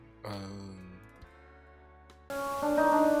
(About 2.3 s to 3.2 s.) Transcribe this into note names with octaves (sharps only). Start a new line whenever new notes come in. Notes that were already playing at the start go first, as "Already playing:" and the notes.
Already playing: C#4
D4
D#4
D4